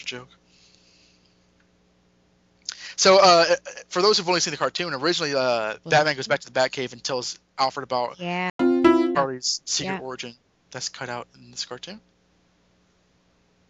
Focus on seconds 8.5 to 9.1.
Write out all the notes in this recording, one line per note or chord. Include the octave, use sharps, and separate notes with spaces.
C4 F4
E4 F4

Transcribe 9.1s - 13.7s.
Harley's secret Yeah. origin. That's cut out in this cartoon.